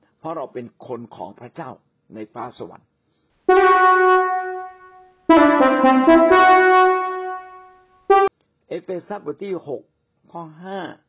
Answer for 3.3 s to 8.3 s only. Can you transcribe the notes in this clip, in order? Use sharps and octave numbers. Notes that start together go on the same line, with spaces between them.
F#4
G4
F#4
E4
D4
C4
C4
E4
F#4
G4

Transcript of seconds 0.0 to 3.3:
เพราะเราเป็นคนของพระเจ้าในฟ้าสวรรค์